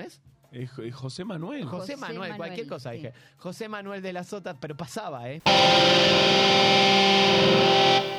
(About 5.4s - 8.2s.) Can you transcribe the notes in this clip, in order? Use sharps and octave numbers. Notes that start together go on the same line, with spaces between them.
F3 G3